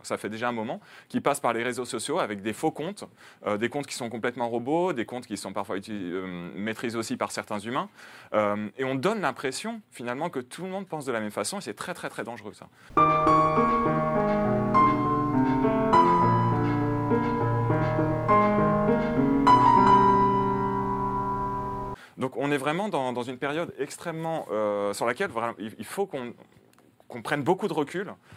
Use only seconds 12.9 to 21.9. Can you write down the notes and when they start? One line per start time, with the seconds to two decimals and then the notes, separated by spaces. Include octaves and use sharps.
12.97 D#3 D6
13.27 D#3 C#6
13.56 A#3 C#6
13.85 D#3
14.15 G#3
14.44 B2
14.74 D3 C6
15.04 D3
15.33 C3
15.63 A3
15.93 F3 B5
16.21 A#2
16.52 D3
16.81 D3
17.10 A#3
17.40 A#2
17.70 D#3
17.99 D#3
18.28 G#3 C6
18.58 D#3
18.88 A#3
19.17 C#3
19.47 B2 B5
19.66 A#5
19.77 G3
19.87 B5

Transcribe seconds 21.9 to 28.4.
Donc on est vraiment dans, dans une période extrêmement euh, sur laquelle il faut qu'on qu'on prenne beaucoup de recul